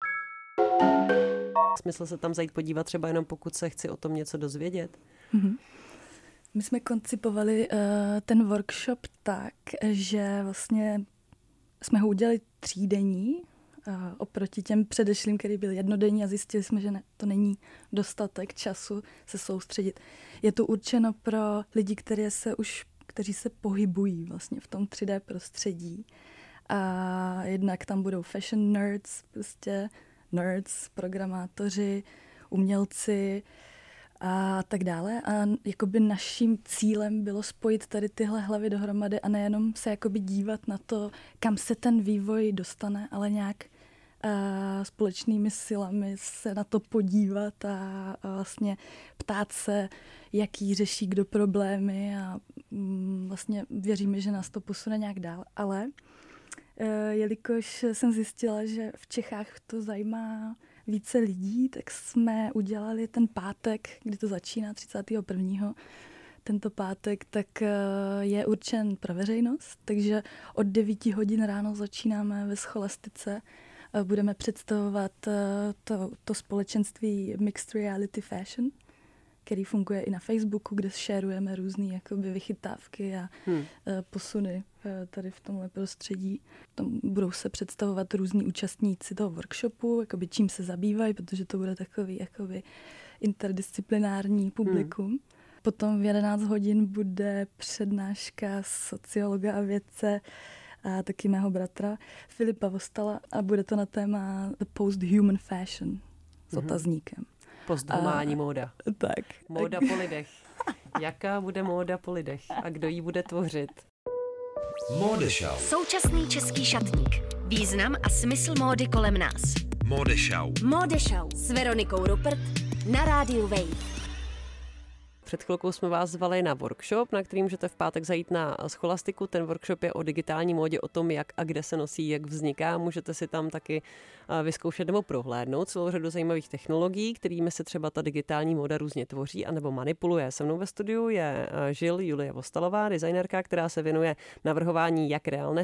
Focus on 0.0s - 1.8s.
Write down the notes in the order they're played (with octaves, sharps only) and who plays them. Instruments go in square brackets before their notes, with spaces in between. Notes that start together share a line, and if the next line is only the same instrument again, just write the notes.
[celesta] E6 G#6 C#7
[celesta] F4 C5 F#5 [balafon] G#4
[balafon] G3 C#4 A5
[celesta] G#4 [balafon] B4
[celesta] E5 A#5 C#6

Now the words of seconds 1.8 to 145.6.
smysl se tam zajít podívat třeba jenom pokud se chci o tom něco dozvědět? Mm-hmm. My jsme koncipovali uh, ten workshop tak, že vlastně jsme ho udělali třídenní, oproti těm předešlým, který byl jednodenní a zjistili jsme, že ne, to není dostatek času se soustředit. Je to určeno pro lidi, které se už, kteří se pohybují vlastně v tom 3D prostředí. A jednak tam budou fashion nerds, prostě nerds, programátoři, umělci, a tak dále. A jakoby naším cílem bylo spojit tady tyhle hlavy dohromady a nejenom se jakoby dívat na to, kam se ten vývoj dostane, ale nějak společnými silami se na to podívat a, vlastně ptát se, jaký řeší kdo problémy a mm, vlastně věříme, že nás to posune nějak dál. Ale e, jelikož jsem zjistila, že v Čechách to zajímá více lidí, tak jsme udělali ten pátek, kdy to začíná 31. Tento pátek, tak e, je určen pro veřejnost, takže od 9 hodin ráno začínáme ve scholastice budeme představovat eh, to, to společenství Mixed Reality Fashion, který funguje i na Facebooku, kde šerujeme různé jakoby vychytávky a hmm. Eh, posuny eh, tady v tomhle prostředí. Tam budou se představovat různí účastníci toho workshopu, jakoby čím se zabývají, protože to bude takový jakoby interdisciplinární publikum. Hmm. Potom v 11 hodin bude přednáška sociologa a vědce a taky mého bratra Filipa Vostala a bude to na téma The Post-Human Fashion s mm-hmm. otazníkem. Posthumání a, móda. Tak. Móda po lidech. Jaká bude móda po lidech a kdo ji bude tvořit? Modešau. Současný český šatník. Význam a smysl módy kolem nás. Modešau. Modešau s Veronikou Rupert na rádiu Wave. Před chvilkou jsme vás zvali na workshop, na který můžete v pátek zajít na scholastiku. Ten workshop je o digitální módě, o tom, jak a kde se nosí, jak vzniká. Můžete si tam taky vyzkoušet nebo prohlédnout celou řadu zajímavých technologií, kterými se třeba ta digitální móda různě tvoří a nebo manipuluje. Se mnou ve studiu je Žil Julie Vostalová, designerka, která se věnuje navrhování jak reálné